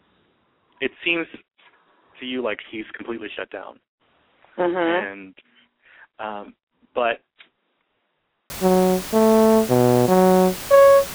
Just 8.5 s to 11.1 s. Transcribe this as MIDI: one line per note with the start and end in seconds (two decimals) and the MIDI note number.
8.62 8.96 54
9.13 9.62 57
9.70 10.07 47
10.08 10.48 54
10.71 10.99 73